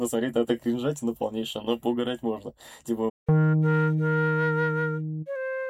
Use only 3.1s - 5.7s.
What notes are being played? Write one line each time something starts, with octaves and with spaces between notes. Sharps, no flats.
D#3 A#4
A#4
A#4
C#5
C5